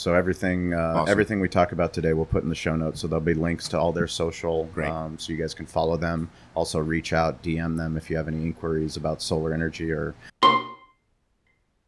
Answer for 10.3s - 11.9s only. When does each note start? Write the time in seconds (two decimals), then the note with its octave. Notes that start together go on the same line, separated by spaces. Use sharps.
10.43 C6